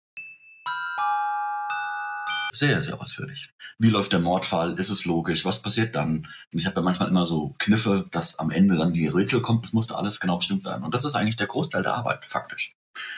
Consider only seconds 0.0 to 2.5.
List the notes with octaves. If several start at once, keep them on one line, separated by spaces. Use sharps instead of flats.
E7
B5 E6 F6 G6
G#5 D6
D#6 F#6 E7
D#6 F#6 D7 G7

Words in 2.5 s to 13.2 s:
Sehr, sehr ausführlich. Wie läuft der Mordfall? Ist es logisch? Was passiert dann? Und ich habe ja manchmal immer so Kniffe, dass am Ende dann die Rätsel kommt. Das musste alles genau bestimmt werden. Und das ist eigentlich der Großteil der Arbeit, faktisch.